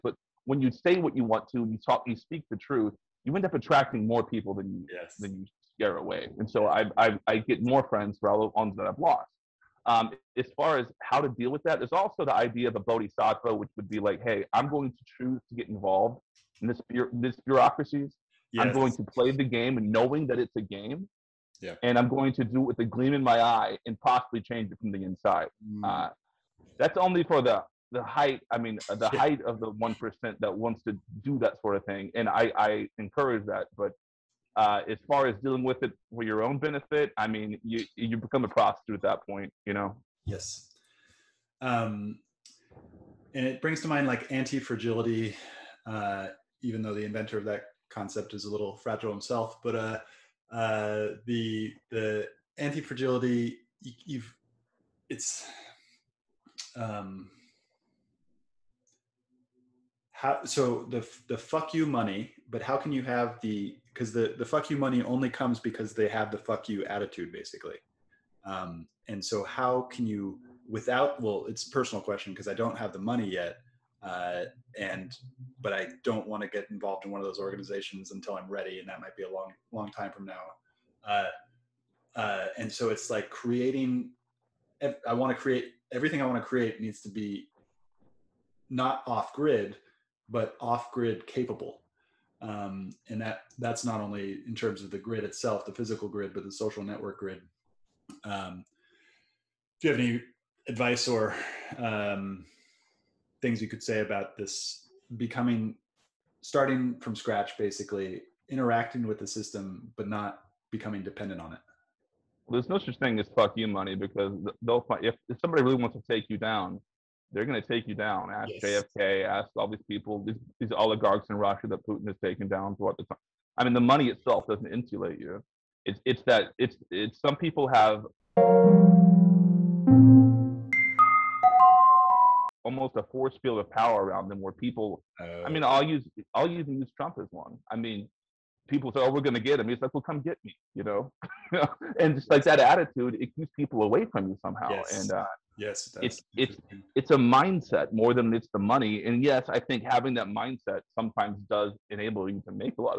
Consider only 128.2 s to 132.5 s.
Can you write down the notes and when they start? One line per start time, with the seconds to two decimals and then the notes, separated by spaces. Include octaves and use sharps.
128.37 F#3 A#4 C#5 F5
128.64 F3 G3
129.87 A#2 C4
130.73 C7
130.99 D#6
131.43 F#5
131.60 C6
132.10 B5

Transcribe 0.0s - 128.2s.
But when you say what you want to, you talk, you speak the truth, you end up attracting more people than you Yes. than you scare away. And so I, I, I get more friends for all the ones that I've lost. Um, as far as how to deal with that, there's also the idea of a bodhisattva, which would be like, hey, I'm going to choose to get involved in this, bureau- this bureaucracies. I'm going to play the game and knowing that it's a game. Yeah. And I'm going to do it with a gleam in my eye and possibly change it from the inside. Mm, Uh, that's only for the the height. I mean, uh, the Yeah. height of the one percent that wants to do that sort of thing, and I I encourage that. But uh, as far as dealing with it for your own benefit, I mean, you you become a prostitute at that point, you know. Yes. Um, and it brings to mind like anti-fragility, uh, even though the inventor of that concept is a little fragile himself. But uh, uh, the the anti-fragility, you, you've it's um, how so the the fuck you money, but how can you have the because the the fuck you money only comes because they have the fuck you attitude basically. Um, and so how can you without well it's a personal question because i don't have the money yet uh, and but i don't want to get involved in one of those organizations until i'm ready and that might be a long long time from now. Uh, uh, and so it's like creating i want to create everything i want to create needs to be not off grid but off grid capable. Um, and that that's not only in terms of the grid itself the physical grid but the social network grid. Um, do you have any advice or um, things you could say about this becoming starting from scratch basically interacting with the system but not becoming dependent on it. Well, there's no such thing as fuck you money because they'll find if, if somebody really wants to take you down they're going to take you down. Ask yes. jfk ask all these people these, these oligarchs in russia that putin has taken down throughout the time. I mean the money itself doesn't insulate you. It's it's that it's it's some people have